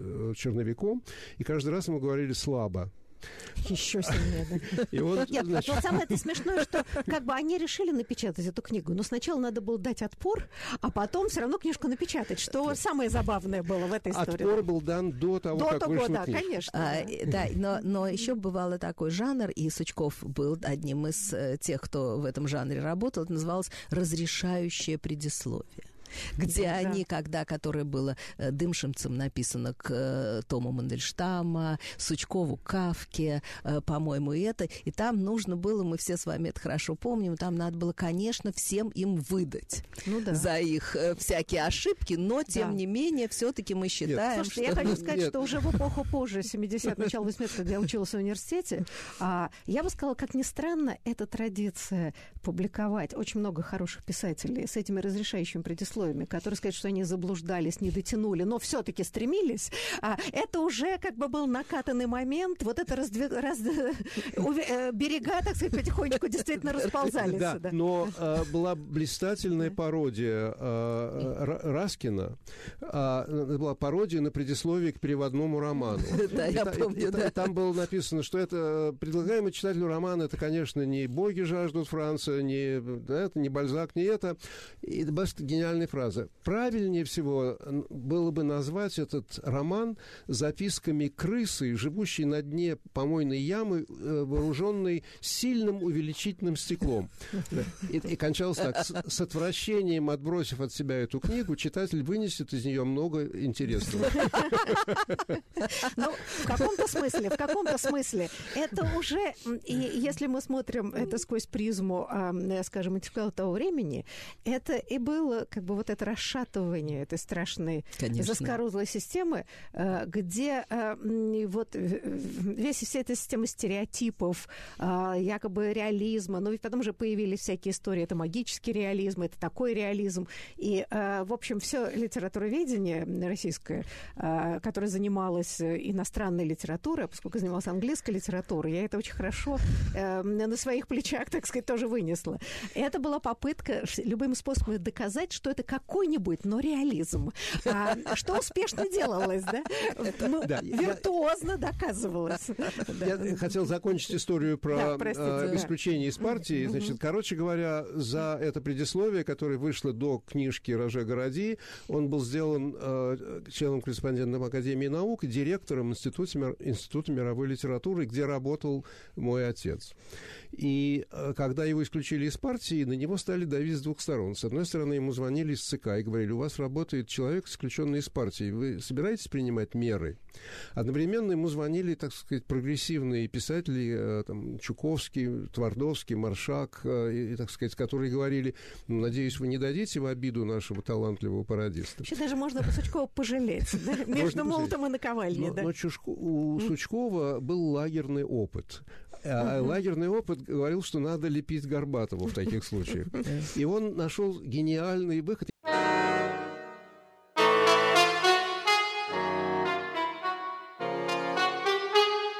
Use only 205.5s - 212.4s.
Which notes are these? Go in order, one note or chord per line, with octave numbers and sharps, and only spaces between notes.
G2 D#3 F#3 A3 D#4
A2 E3 A3 D#4
E4
F4
F#4
G#4
F#2 D#3 F#3 A#3 G#4
F4
E4
F#4
C#3 F3 A#3 F4
F4
F#4
G4
G#4